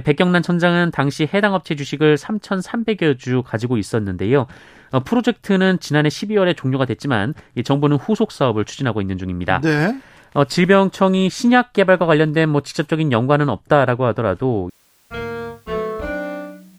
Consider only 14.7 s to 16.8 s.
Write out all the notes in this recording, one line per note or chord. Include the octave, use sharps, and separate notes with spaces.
D2 G#2 A#3
B2 F3 G#3 A3
F#3 C4 D4 D#4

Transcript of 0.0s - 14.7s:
백경란 청장은 당시 해당 업체 주식을 3,300여 주 가지고 있었는데요. 어, 프로젝트는 지난해 12월에 종료가 됐지만 정부는 후속 사업을 추진하고 있는 중입니다. 네. 어, 질병청이 신약 개발과 관련된 뭐 직접적인 연관은 없다라고 하더라도